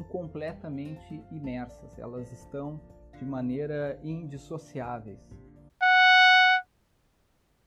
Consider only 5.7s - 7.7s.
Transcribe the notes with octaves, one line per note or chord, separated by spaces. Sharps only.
F#5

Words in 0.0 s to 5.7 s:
completamente imersas, elas estão de maneira indissociáveis.